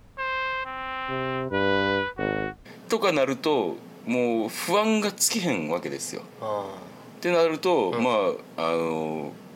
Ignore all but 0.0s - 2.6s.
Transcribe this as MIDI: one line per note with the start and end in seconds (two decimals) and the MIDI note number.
0.18 0.63 72
0.65 1.45 60
1.09 1.48 48
1.51 2.00 43
1.51 2.09 71
2.18 2.46 32
2.18 2.50 66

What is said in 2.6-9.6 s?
とかなるともう不安がつきへんわけですよ。あってなると、うん。まああの